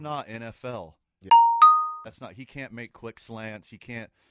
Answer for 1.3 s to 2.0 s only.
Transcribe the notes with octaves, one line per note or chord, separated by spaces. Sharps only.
A#5
D#6